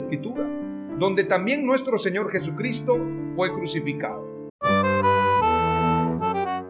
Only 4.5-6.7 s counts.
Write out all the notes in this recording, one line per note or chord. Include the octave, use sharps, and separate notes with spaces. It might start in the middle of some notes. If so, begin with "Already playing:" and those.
G2 D5
C5
B4
E2 A4
F#2 A4
G4
F#4